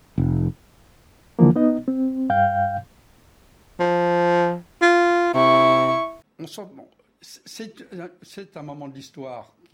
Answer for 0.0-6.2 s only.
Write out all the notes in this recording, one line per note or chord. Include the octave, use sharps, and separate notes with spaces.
F1
C#2 D3 E3 F3 A#3
B3 D#4 D#5
C4
G2 F5 G5 G6
F3
F4
C3 E4 C#6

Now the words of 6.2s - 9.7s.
on, c'est un moment de l'histoire